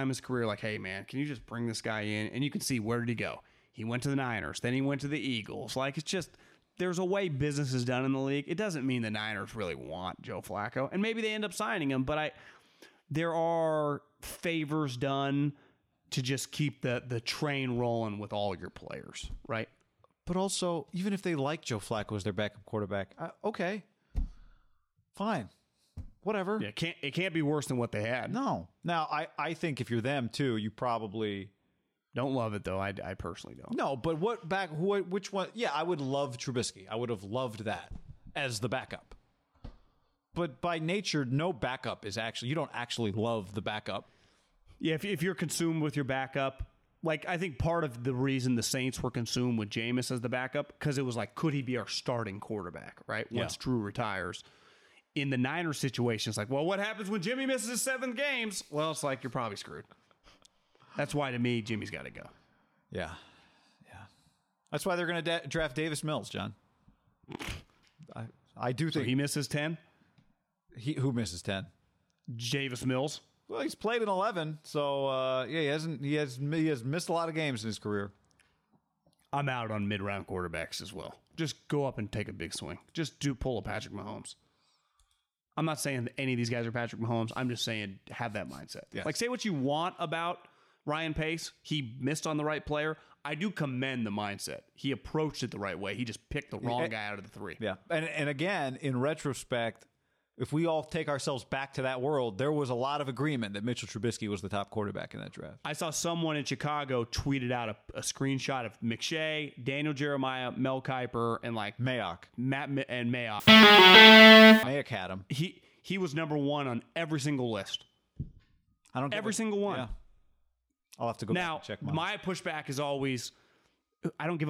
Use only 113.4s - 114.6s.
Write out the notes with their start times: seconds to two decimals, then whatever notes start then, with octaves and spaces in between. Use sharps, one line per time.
113.48 A3
113.63 G#3
113.78 F#3
113.94 A3